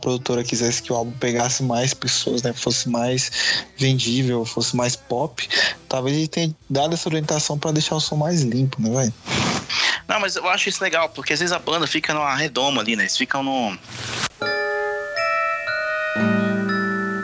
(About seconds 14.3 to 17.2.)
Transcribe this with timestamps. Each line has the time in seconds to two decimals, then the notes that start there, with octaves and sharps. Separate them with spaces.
14.42 G#4 D5 F6 A6
15.17 E5 A#6 D7 E7
15.67 D#5 F6 F#6
16.15 A2 G3
16.69 E6 A6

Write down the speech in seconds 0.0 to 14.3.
produtora quisesse que o álbum pegasse mais pessoas, né, fosse mais vendível, fosse mais pop, talvez ele tenha dado essa orientação para deixar o som mais limpo, né, velho? Não, mas eu acho isso legal, porque às vezes a banda fica numa redoma ali, né? Eles ficam num,